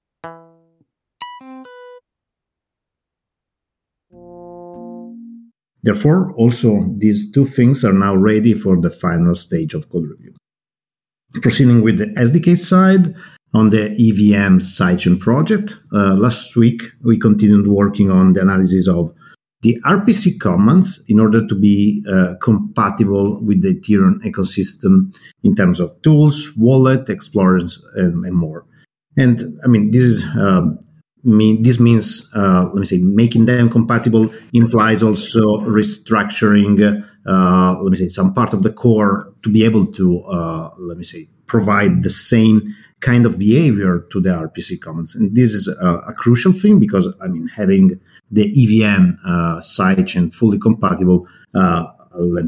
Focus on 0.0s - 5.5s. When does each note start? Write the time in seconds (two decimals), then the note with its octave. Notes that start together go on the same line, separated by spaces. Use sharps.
0.24 E3
1.22 B5
1.41 C4
1.65 B4
4.12 D#1 F3
4.74 A#3 C#4